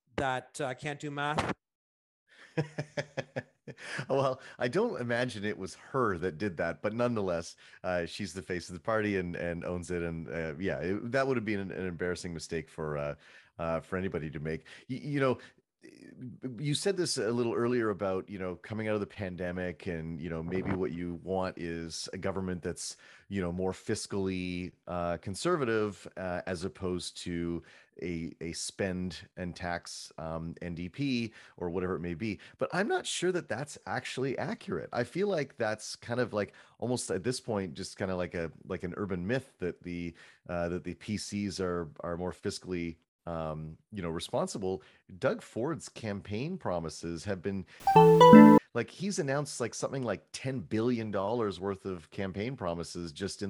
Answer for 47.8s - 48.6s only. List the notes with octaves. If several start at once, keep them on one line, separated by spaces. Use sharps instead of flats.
G5
E3 A4 A5
B4 B5
A3 D4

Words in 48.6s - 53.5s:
like he's announced like something like ten billion dollars worth of campaign promises just in